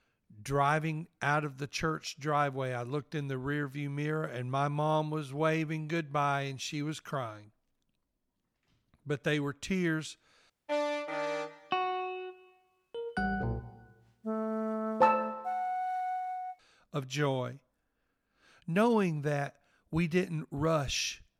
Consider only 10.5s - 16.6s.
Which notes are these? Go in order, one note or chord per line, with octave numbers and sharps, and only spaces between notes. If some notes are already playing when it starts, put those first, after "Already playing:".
D4
D#3 D4
F#4
A#4
A1 G3 F#5 F#6
B1 A#2
A3
C5 A5 E6
F#5